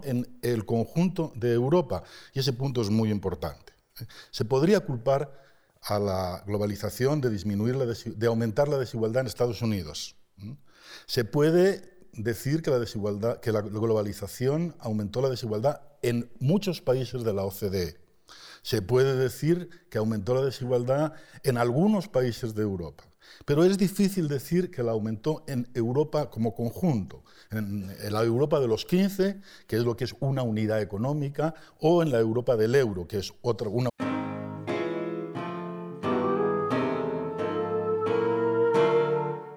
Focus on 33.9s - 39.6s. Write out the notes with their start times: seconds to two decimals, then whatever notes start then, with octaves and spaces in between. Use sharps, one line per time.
34.00 G#2 D#3 G#3 C4
34.67 E3 G#3 C#4 F4
35.35 C#3 F3 A3
36.03 G2 D#3 G#3 B3 E4 G4
36.13 F#4
36.22 G4
36.37 G#4
36.70 E2 C3 D#3 G#3 C#4 A4
37.38 G#2 F3 A#3 D#4
38.06 A#2 F#3 A#3 C#4 E4 A#4
38.74 D3 F#3 A3 D4 F4